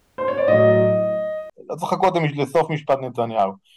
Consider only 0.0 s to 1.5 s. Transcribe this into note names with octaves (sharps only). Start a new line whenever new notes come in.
C5
C#5
D5
A2 F#3 D#5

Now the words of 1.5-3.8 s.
לא צריך לחכות לסוף משפט נתניהו.